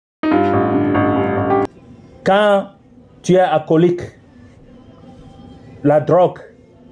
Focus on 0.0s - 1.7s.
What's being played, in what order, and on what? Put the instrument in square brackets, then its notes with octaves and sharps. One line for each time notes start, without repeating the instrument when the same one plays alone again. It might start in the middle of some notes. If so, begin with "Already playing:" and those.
[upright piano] D#4
G2 F4
A1
D3
A1
G2
A1
G4